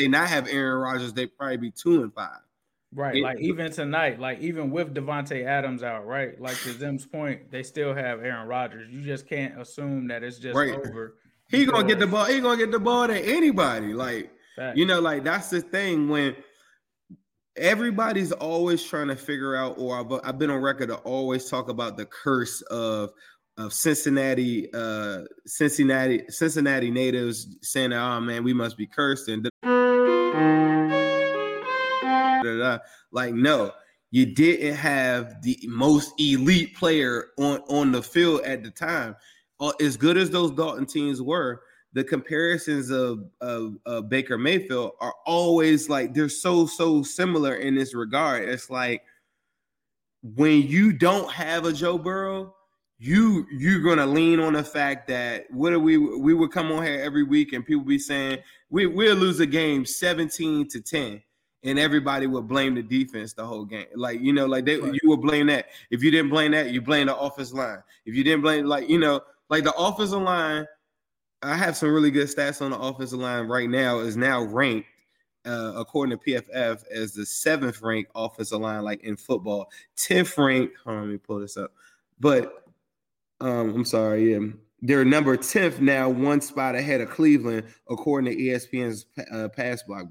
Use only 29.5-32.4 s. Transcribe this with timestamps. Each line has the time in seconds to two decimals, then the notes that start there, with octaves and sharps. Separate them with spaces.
29.64 B3
30.06 F4
30.35 D#3
30.90 C#5
31.34 G#4
31.65 C5
32.05 C4